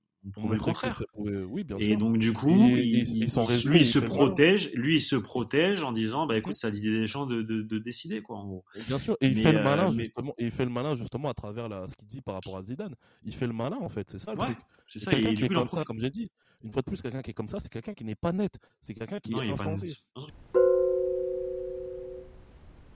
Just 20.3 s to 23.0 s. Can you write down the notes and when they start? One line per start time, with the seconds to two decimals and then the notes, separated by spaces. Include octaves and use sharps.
20.55 F#4 B4 C5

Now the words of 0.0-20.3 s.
on le contraire. Oui, bien et donc du coup, il, lui il se protège, lui il se protège en disant bah écoute, ça dit des gens de, de, de, décider quoi. En gros. Bien sûr, et il fait le malin euh, justement, et il fait le malin justement à travers la, ce qu'il dit par rapport à Zidane. Il fait le malin en fait, c'est ça le truc. C'est ça. Quelqu'un qui est comme ça, comme j'ai dit. Une fois de plus, quelqu'un qui est comme ça, c'est quelqu'un qui n'est pas net. C'est quelqu'un qui est insensé.